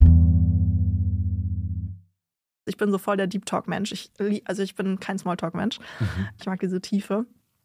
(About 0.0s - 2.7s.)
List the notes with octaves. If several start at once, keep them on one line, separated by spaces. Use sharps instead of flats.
E2 G2